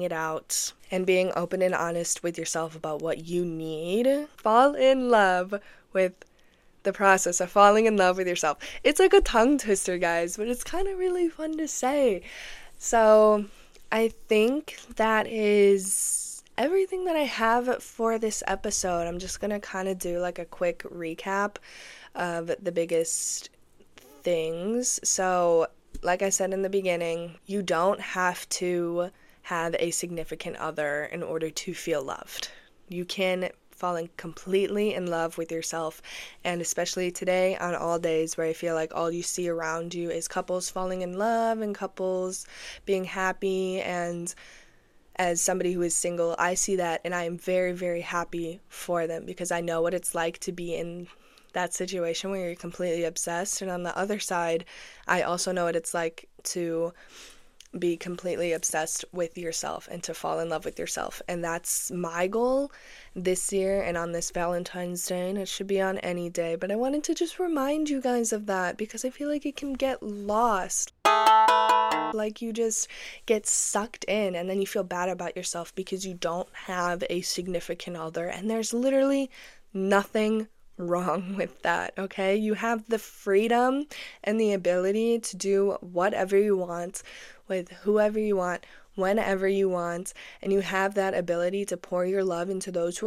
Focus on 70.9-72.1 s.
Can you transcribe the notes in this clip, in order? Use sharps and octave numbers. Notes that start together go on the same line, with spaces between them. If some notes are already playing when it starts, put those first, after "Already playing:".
A3 G#4
A4
A3 B4
B4
D#3